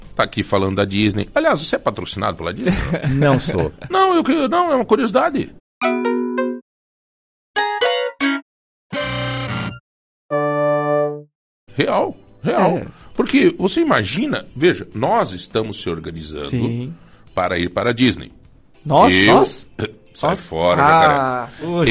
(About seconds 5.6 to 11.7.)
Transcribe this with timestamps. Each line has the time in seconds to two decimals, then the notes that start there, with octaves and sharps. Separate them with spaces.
5.81 B3 F#4 G#4 E5 F#5 D#6
6.05 A#4
6.38 C5
7.56 G#4 A#5
7.81 B4 C#5 F5 A#5
8.20 C#4 D#4 E4
8.94 B1 C#4 C5 D5 G6
9.48 F2 G#2 F6
10.32 D3 D5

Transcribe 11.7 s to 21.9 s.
Real. Real. É. Porque você imagina, veja, nós estamos se organizando Sim. para ir para a Disney. Nós? Eu- Nós? Sai Nossa. fora, Ah, jacaré.